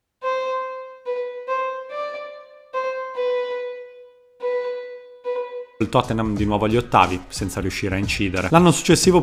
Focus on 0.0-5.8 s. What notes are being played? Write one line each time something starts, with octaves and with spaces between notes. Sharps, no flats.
C5
B4
C5
D5
C5
B4
B4
B4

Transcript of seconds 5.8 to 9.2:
il Tottenham di nuovo agli ottavi senza riuscire a incidere. L'anno successivo